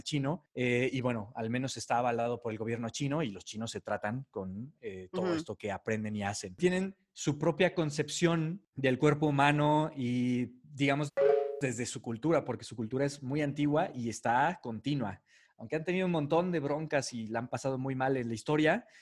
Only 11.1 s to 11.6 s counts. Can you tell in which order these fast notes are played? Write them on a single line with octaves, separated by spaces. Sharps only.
C#5 G#4 A4 F5